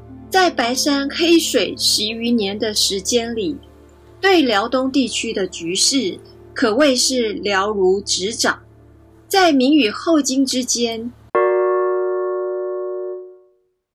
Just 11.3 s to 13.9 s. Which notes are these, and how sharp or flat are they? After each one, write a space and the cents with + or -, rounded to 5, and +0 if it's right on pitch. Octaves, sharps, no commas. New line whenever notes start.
F#4 -15 A#4 +0 D5 +0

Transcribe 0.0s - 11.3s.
在白山黑水十余年的时间里，对辽东地区的局势可谓是了如指掌。在明与后金之间，